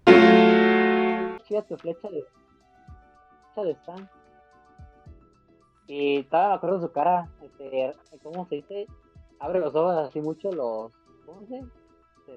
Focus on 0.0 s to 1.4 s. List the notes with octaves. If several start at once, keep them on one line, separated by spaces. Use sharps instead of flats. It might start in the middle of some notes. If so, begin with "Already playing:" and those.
F#3 A3 F4